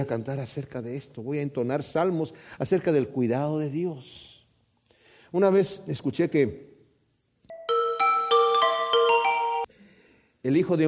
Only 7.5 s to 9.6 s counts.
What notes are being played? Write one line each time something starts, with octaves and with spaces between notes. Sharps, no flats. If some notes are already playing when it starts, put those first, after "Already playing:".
Already playing: E5
A#4 E6
G5 E6
A#4 D6
D6
E5 C6
A#4
A#5
G5